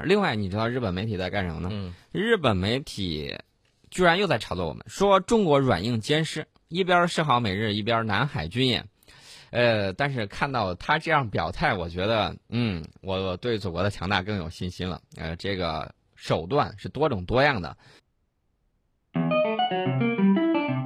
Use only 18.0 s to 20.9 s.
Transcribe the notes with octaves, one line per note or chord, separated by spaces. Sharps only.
E2
D#5
A3
F#5
F#3
C3
A#3
G3
E4
D4
C3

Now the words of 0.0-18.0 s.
另外，你知道日本媒体在干什么呢？嗯日本媒体居然又在炒作我们，说中国软硬兼施，一边示好美日，一边南海军演。呃，但是看到他这样表态，我觉得，嗯，我对祖国的强大更有信心了。呃，这个手段是多种多样的，